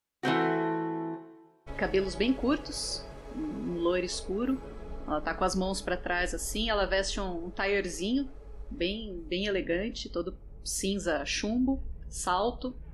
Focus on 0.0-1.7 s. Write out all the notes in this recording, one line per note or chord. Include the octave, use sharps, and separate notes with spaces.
E3 A3 C4 F#4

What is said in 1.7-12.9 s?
cabelos bem curtos, um loiro escuro, ela tá com as mãos para trás assim, ela veste um, um bem, bem elegante, todo cinza chumbo, salto.